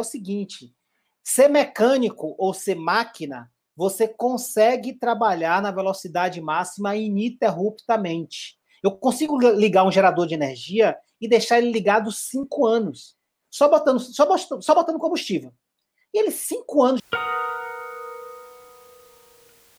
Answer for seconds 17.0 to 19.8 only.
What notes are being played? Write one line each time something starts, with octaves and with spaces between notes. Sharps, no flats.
A#4 B4 F#5 A#5 D#6